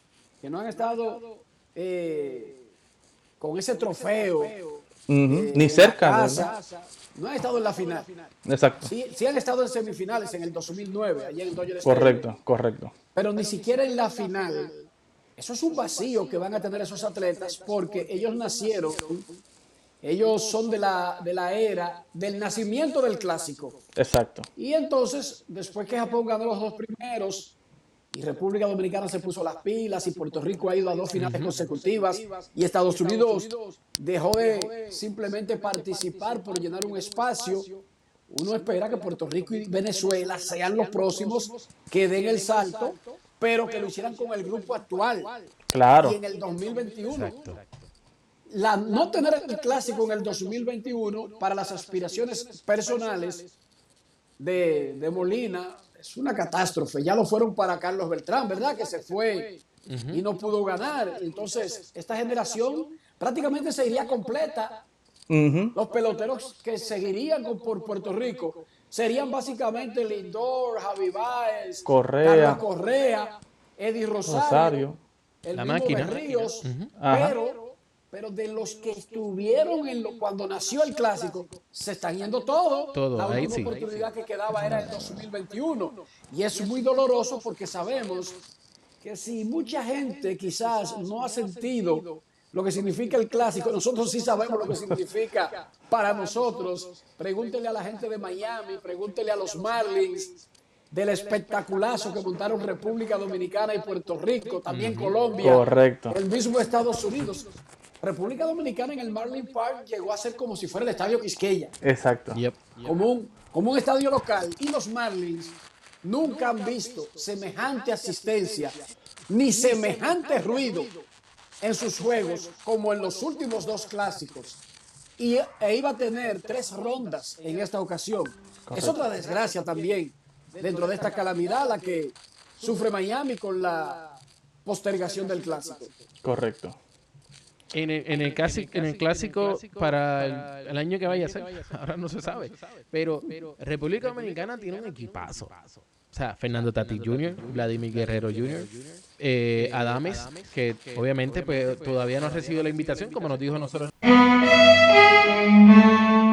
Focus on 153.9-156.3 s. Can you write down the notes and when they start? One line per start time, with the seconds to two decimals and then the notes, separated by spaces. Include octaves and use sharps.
154.01 B3
154.42 E5
154.93 G#4
155.26 G#3
155.66 A3